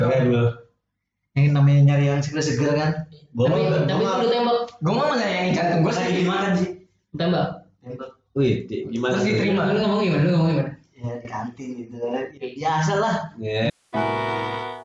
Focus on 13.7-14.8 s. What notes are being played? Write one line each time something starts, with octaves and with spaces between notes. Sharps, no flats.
C2 A2 B3 F#4 A#4 E5 G#5 F#6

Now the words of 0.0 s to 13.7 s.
Keren lu. Yang namanya nyari yang seger-seger kan. Gua Tapi tapi gua tembak. Gue mau menyayangi jantung gue Lagi dimakan sih. Tembak. Tembak. Wih, di- gimana? Terus diterima. Lu ngomong gimana? Lu ngomong gimana? Ya di kantin gitu. Ya, biasa lah. Ya.